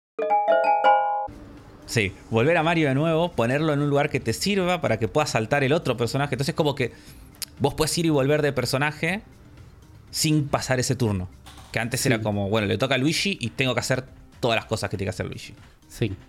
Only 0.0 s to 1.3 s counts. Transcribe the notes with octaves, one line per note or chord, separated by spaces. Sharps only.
A4 D#5
G#5
C5 D#5 E5
G#5 A5
C5 D#5 G#5 B5 C6